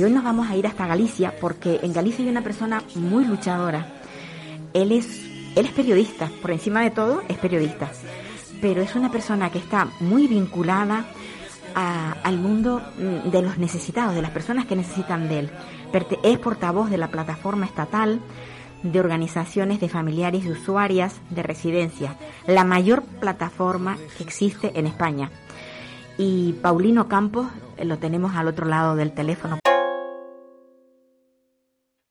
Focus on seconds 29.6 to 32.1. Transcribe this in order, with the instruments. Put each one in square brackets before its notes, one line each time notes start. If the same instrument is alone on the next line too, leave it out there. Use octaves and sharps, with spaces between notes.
[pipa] C4 F4 G#4 C#5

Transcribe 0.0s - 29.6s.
hoy nos vamos a ir hasta Galicia porque en Galicia hay una persona muy luchadora. Él es él es periodista. Por encima de todo es periodista pero es una persona que está muy vinculada al mundo mm, de los necesitados, de las personas que necesitan de él. Es portavoz de la plataforma estatal de organizaciones de familiares y usuarias de residencia, la mayor plataforma que existe en España. Y Paulino Campos eh, lo tenemos al otro lado del teléfono